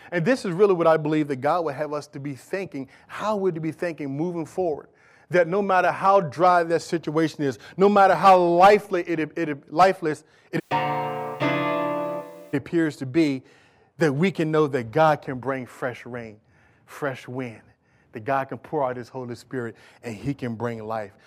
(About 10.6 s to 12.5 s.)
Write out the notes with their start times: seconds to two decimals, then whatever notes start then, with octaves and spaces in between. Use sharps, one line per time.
10.71 A#2 D3 C5 F#5 A#5
11.40 C#3 F3 D4 E4 B4